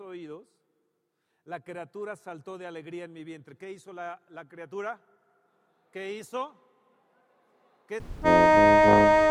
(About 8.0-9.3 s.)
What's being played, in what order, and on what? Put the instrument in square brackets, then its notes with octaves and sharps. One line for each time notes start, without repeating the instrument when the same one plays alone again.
[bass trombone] F2 [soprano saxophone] D#4
[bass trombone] G#2
G#2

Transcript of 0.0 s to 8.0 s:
oídos, la criatura saltó de alegría en mi vientre. ¿Qué hizo la, la criatura? ¿Qué hizo? ¿Qué